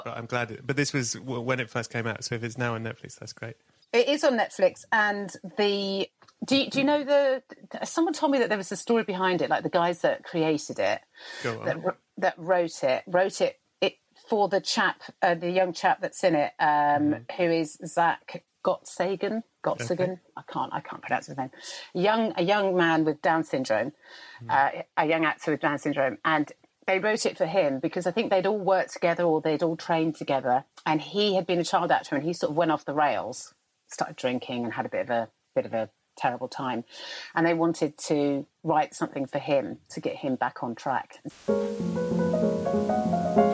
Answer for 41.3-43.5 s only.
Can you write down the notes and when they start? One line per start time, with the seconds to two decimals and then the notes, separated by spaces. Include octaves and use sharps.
41.48 G#3 A#4 C#5
41.80 F3
41.96 B4
42.11 F3
42.19 B4
42.33 D#5
42.42 G#3 A#4 C#5
42.65 C#5 F5
42.73 G#3
42.89 D#5 F#5
43.05 F3
43.13 F5
43.25 D#5
43.36 G#3 C#5 F5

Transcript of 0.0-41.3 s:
But I'm glad. It, but this was when it first came out. So if it's now on Netflix, that's great. It is on Netflix, and the do you, do you know the? Someone told me that there was a story behind it, like the guys that created it, Go on. that that wrote it, wrote it it for the chap, uh, the young chap that's in it, um, who is Zach Gottsagen. Gottsagen. I can't. I can't pronounce his name. Young, a young man with Down syndrome, uh, a young actor with Down syndrome, and they wrote it for him because I think they'd all worked together or they'd all trained together, and he had been a child actor and he sort of went off the rails, started drinking and had a bit of a bit of a terrible time, and they wanted to write something for him to get him back on track, and